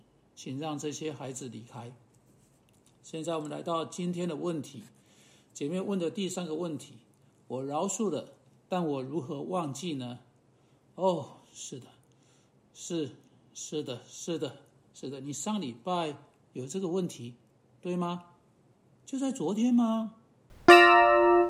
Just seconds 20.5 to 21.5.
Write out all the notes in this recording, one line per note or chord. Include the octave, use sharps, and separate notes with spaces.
F4 D5 A#5 E6